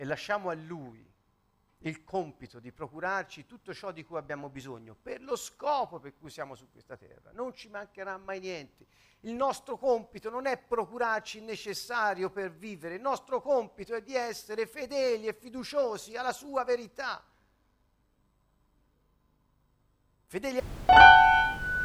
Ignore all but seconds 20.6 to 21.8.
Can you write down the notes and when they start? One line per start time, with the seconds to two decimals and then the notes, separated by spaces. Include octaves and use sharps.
20.89 F#5
20.93 A5
20.96 F#6
21.00 G5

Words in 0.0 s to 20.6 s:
lasciamo a Lui il compito di procurarci tutto ciò di cui abbiamo bisogno per lo scopo per cui siamo su questa terra. Non ci mancherà mai niente. Il nostro compito non è procurarci il necessario per vivere, il nostro compito è di essere fedeli e fiduciosi alla sua verità. Fedeli